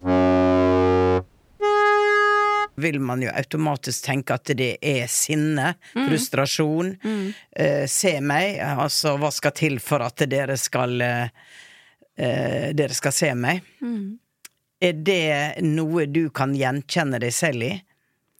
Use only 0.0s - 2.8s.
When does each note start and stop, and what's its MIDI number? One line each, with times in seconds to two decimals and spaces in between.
0.03 1.17 42
1.62 2.64 68